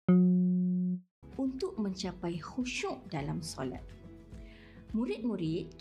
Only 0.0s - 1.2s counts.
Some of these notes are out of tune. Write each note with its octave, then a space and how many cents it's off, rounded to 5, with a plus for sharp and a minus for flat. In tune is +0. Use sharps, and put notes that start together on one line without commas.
F#3 -40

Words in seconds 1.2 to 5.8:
untuk mencapai khusyuk dalam solat. Murid-murid,